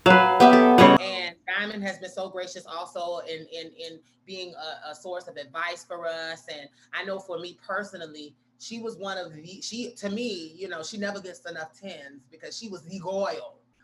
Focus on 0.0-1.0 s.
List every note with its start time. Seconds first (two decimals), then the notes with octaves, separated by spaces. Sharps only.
0.06 F#3 B4 F5
0.40 B3 G4 E5
0.53 A4
0.78 C#3 G3 C#5 D#5 F#5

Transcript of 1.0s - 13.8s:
And Diamond has been so gracious also in in in being a, a, source of advice for us. And I know for me personally, she was one of the she to me, you know, she never gets enough tens because she was the oil